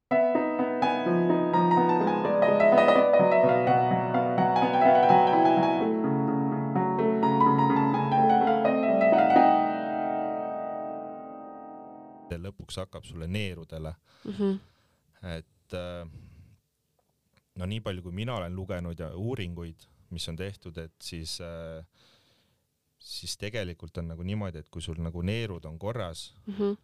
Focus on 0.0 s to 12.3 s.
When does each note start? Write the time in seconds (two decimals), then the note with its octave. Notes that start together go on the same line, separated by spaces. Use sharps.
0.11 B3 E5
0.35 D#4
0.59 B3
0.82 B3 G#5
1.06 F3
1.30 D#4
1.53 F3 A#5
1.71 A#5
1.77 B3
1.89 A5
2.01 G#3
2.07 G#5
2.25 G#3 D5
2.42 D#5
2.48 G#3
2.60 E5
2.72 B3
2.78 D#5
2.88 D#5
2.96 B3 D5
3.13 D#5
3.19 F#3
3.31 E5
3.43 B2
3.49 F5
3.67 B2 F#5
3.91 F#3
4.14 B3 F5
4.37 F#3 F#5
4.56 G#5
4.62 B3
4.73 G5
4.81 E5
4.85 B3 F5
4.95 F#5
5.03 G5
5.09 F#3 G#5
5.27 G5
5.33 E4
5.45 G#5
5.57 F#3
5.63 G#5
5.81 A3
6.04 C#3
6.28 C#3
6.52 C#3
6.75 F#3
6.99 A3
7.23 C#3 A#5
7.41 B5
7.46 C#3
7.58 A#5
7.70 C#3
7.76 A5
7.94 C#3 G#5
8.12 G5
8.18 A3
8.30 F#5
8.41 A3
8.47 F5
8.65 C4 D#5
8.83 E5
8.88 G3
9.01 E5
9.12 D#4 F#5
9.18 F5
9.30 F#5
9.36 D#4 G5